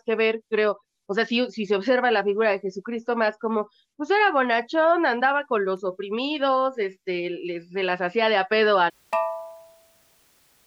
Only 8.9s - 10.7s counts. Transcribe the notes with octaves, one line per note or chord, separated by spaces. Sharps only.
E5 A5 B5 D6 E7